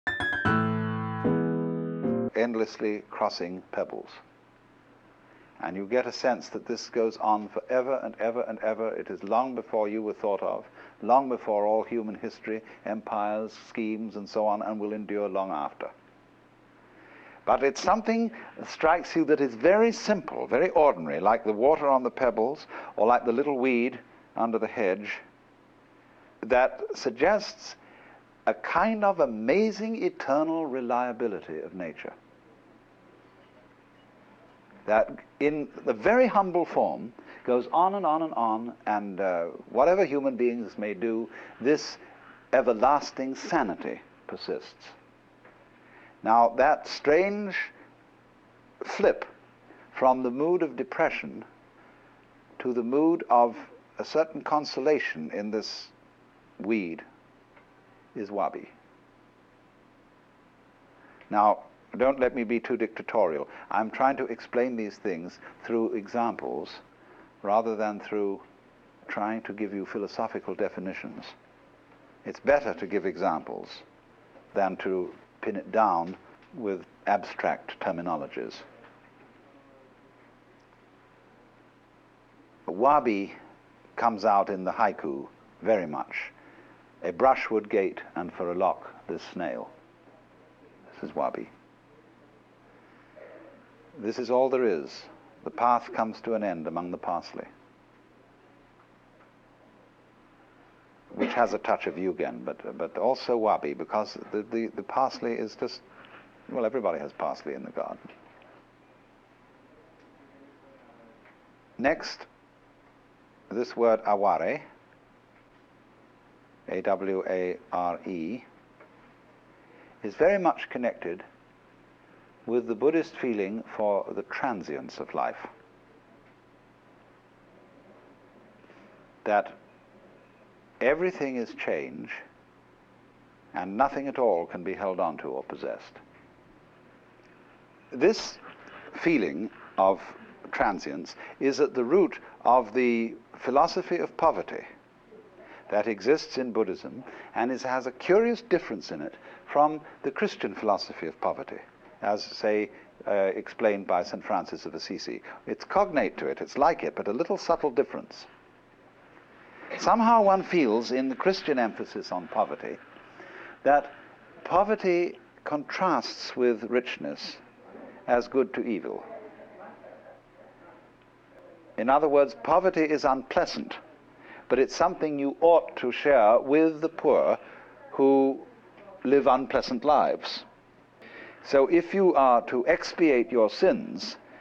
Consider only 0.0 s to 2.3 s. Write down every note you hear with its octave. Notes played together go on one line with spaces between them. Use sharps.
A6
G#6
G6
A2 E3 A3 E6 F#6
E3 G#3 B3
A#2 G3 C4